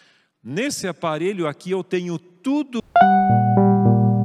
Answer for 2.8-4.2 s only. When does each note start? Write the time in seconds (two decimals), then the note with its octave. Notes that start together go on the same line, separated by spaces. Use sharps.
2.96 F5
3.01 G3 F#5
3.30 A#2
3.57 G3
3.85 A#2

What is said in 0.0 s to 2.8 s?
Nesse aparelho aqui eu tenho tudo